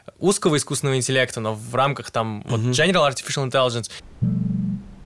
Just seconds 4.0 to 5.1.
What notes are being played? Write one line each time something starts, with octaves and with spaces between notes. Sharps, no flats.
B2 F3 G3 A3